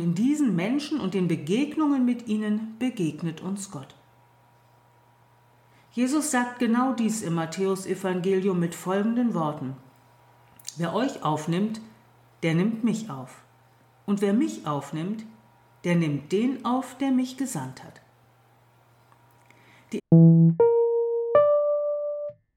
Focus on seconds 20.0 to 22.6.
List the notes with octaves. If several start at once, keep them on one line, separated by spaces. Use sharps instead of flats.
E3
A#4
D5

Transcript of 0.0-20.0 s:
in diesen Menschen und den Begegnungen mit ihnen begegnet uns Gott. Jesus sagt genau dies im Matthäusevangelium mit folgenden Worten. Wer euch aufnimmt, der nimmt mich auf. Und wer mich aufnimmt, der nimmt den auf, der mich gesandt hat. Die